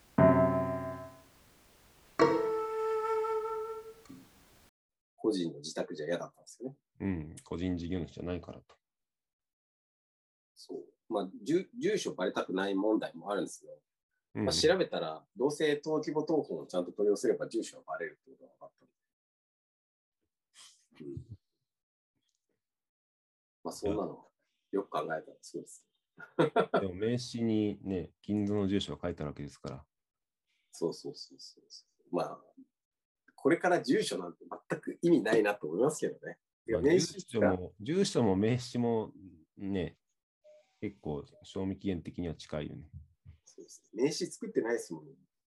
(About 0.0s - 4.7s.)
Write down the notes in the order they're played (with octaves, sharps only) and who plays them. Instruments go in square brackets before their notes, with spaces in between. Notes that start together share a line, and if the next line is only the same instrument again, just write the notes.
[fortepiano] F#2 C3
[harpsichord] E4 A#4 [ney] A4